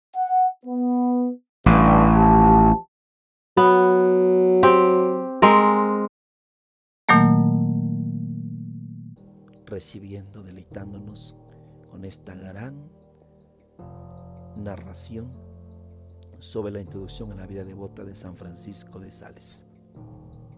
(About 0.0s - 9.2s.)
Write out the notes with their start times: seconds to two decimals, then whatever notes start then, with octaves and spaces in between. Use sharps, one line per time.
0.15 F#5
0.65 B3
1.66 A1 G2
2.14 F3 G4 A5
3.57 F#3 B3
4.63 C4 G4
5.42 G#3 C4 A#4
7.09 A#2 D#3 F#3 A3 A#3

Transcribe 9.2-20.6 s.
recibiendo, deleitándonos con esta gran narración sobre la introducción a la vida devota de San Francisco de Sales.